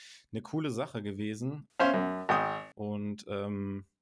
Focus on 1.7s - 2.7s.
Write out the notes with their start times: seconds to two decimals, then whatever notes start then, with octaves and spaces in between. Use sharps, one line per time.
1.79 C#4 C5 E5 F5
1.94 F#2
2.29 G#1 G5 D#6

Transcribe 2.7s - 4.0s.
Und ähm,